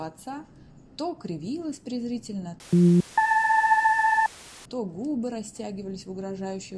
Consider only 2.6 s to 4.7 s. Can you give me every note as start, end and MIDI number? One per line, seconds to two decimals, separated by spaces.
2.73 3.00 53
3.17 4.26 81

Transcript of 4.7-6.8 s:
то губы растягивались в угрожающей